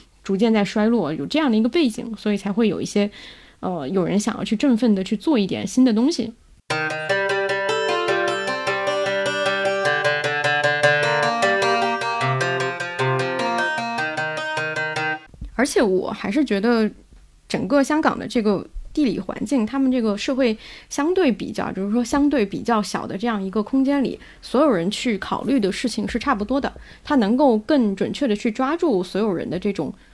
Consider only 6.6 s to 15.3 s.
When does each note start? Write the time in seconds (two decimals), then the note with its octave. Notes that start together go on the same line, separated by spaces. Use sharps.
6.70 D#3
6.90 D#3
7.09 G3
7.29 G3
7.49 G3
7.69 A4
7.89 F4
8.08 G3
8.28 A4
8.47 C4
8.67 G3
8.87 D4
9.06 G3
9.26 D4
9.46 G3
9.65 G4
9.85 D3
10.05 D3
10.24 D3
10.44 D3
10.64 D3
10.83 D3
11.03 A#3
11.23 A#3
11.42 G3
11.62 A#3
11.82 G4
12.01 A#3
12.21 C3
12.41 F3
12.60 F3
12.80 F3
12.99 C3
13.19 F3
13.39 A#3
13.58 D#4
13.78 A#3
13.98 D#3
14.17 D#3
14.37 D#4
14.57 D#3
14.76 D#3
14.96 D#3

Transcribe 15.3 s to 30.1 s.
而且我还是觉得整个香港的这个。地理环境，他们这个社会相对比较，就是说相对比较小的这样一个空间里，所有人去考虑的事情是差不多的。他能够更准确的去抓住所有人的这种